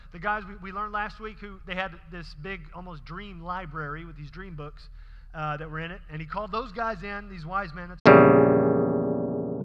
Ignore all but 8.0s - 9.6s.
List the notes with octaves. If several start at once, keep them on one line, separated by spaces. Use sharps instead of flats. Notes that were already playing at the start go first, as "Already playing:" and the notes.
A#1 E2 C#3 G3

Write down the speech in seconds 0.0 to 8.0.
the guys we, we learned last week who they had this big, almost dream library with these dream books. Uh, that were in it, and he called those guys in, these wise men, that's